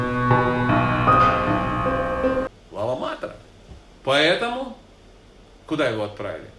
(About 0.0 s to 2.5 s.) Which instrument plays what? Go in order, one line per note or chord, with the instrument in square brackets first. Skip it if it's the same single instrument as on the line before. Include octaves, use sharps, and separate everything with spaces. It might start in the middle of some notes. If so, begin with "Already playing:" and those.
Already playing: [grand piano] B2
B2
B1
[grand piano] C4 [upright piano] D#6
[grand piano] B1
C4
C4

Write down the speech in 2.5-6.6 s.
лава Поэтому, куда его отправили?